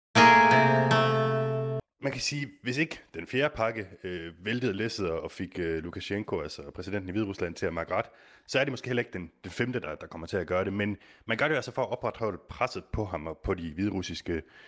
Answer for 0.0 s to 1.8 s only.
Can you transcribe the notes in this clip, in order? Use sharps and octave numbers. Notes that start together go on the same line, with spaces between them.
A3 A#3 G#4 A#4
C3
A3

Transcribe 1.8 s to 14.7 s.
man kan sige, hvis ikke den fjerde pakke øh, væltede læsset og fik øh, Lukashenko, altså præsidenten i Hviderusland, til at mærke ret, så er det måske heller ikke den, den femte, der, der kommer til at gøre det. Men man gør det altså for at opretholde presset på ham og på de hviderussiske,